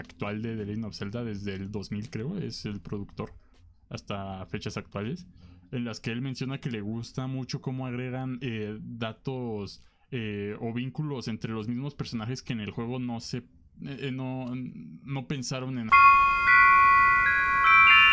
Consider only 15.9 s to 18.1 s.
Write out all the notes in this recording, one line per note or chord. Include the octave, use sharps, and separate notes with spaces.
C#6 F6 C7 D#7
F#6 B6 D7
G#6
E6 G6 D7
E6 A6 C7 D#7 F7